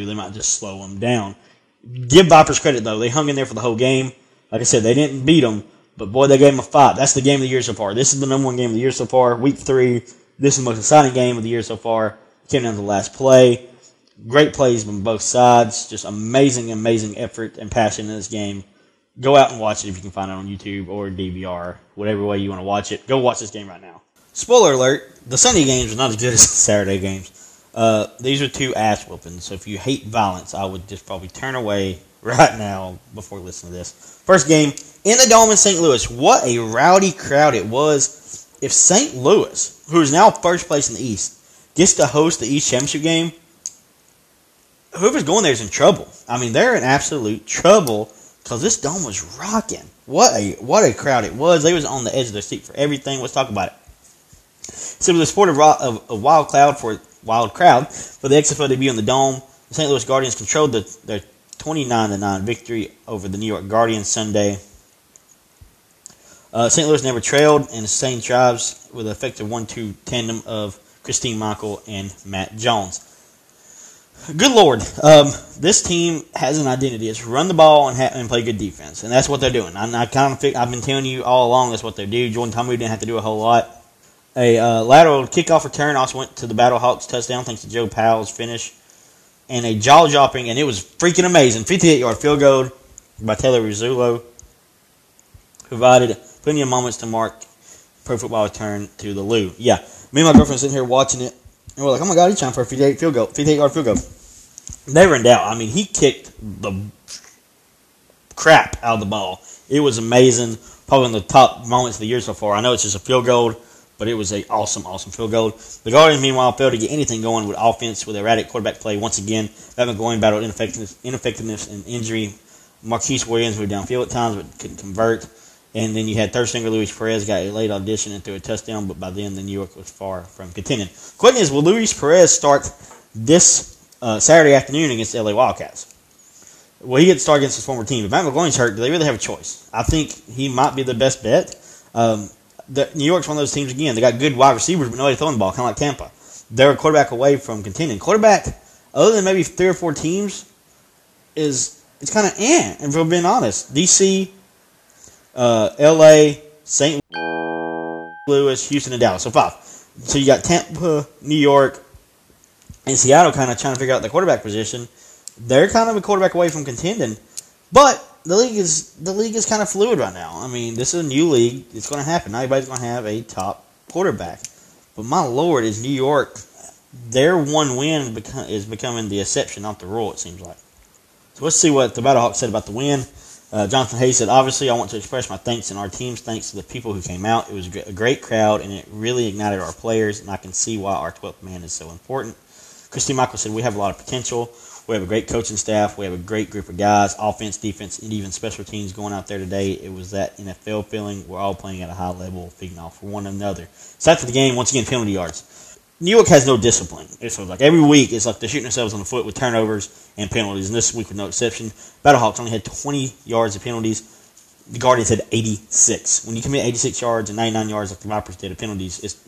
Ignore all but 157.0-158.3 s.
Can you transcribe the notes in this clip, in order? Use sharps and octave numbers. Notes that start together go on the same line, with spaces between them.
E2 G#5 G6 G7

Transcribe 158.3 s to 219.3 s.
Louis, Houston, and Dallas. So five. So you got Tampa, New York, and Seattle kind of trying to figure out the quarterback position. They're kind of a quarterback away from contending, but the league is the league is kind of fluid right now. I mean, this is a new league. It's going to happen. Not everybody's going to have a top quarterback. But my lord, is New York their one win is becoming the exception, not the rule. It seems like. So let's see what the Battlehawks said about the win. Uh, Jonathan Hayes said, obviously, I want to express my thanks and our team's thanks to the people who came out. It was a great crowd, and it really ignited our players, and I can see why our 12th man is so important. Christy Michael said, we have a lot of potential. We have a great coaching staff. We have a great group of guys, offense, defense, and even special teams going out there today. It was that NFL feeling. We're all playing at a high level, feeding off for one another. So for the game, once again, penalty yards. New York has no discipline. It's like every week, it's like they're shooting themselves on the foot with turnovers and penalties, and this week with no exception. Battlehawks only had 20 yards of penalties. The Guardians had 86. When you commit 86 yards and 99 yards like the Vipers did of penalties, it's,